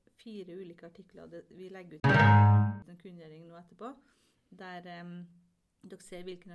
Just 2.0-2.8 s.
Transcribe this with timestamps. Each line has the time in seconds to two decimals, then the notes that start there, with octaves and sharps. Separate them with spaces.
2.04 C#3
2.09 G3
2.14 D#3
2.19 G#2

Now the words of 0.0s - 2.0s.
fire ulike artikler. Vi legger